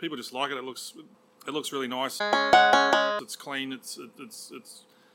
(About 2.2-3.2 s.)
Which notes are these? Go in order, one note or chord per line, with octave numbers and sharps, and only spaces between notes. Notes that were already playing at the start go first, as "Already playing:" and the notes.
Already playing: G#3
C#4
G#3 F#5
C#4
G#3